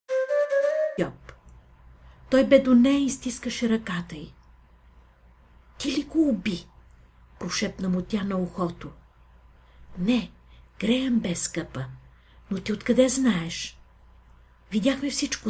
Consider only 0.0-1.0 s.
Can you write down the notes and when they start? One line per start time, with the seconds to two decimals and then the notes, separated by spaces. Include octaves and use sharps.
0.10 C5
0.29 D5
0.50 C#5
0.62 D5
0.70 D#5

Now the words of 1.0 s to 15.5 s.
Йоб. Той бе до нея и стискаше ръката й. Ти ли го уби? прошепна му тя на ухото. Не, Греем бе скъпа. Но ти откъде знаеш? Видяхме всичко